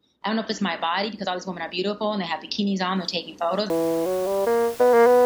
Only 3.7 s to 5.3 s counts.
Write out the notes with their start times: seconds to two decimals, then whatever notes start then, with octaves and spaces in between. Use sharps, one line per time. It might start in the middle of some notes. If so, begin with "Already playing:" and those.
Already playing: E3
4.06 F#3
4.26 G3
4.47 A#3
4.80 B3
4.94 A#3
5.06 B3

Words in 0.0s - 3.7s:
I don't know if it's my body because all these women are beautiful and they have bikinis on, they're taking photos.